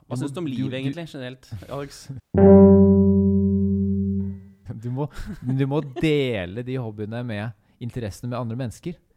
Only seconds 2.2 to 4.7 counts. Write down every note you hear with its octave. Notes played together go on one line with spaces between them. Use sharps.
F#2 G3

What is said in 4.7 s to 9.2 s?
Du må, du må dele de hobbyene med interessene med andre mennesker.